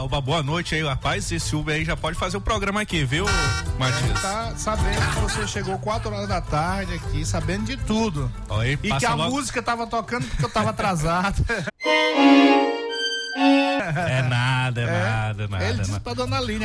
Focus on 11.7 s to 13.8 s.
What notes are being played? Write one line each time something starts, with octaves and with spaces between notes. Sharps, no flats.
D#4 B4 C6 C7
C#4 D4 F4 G#4 B4 C#5
A#4
G6
C#4 F#5 A5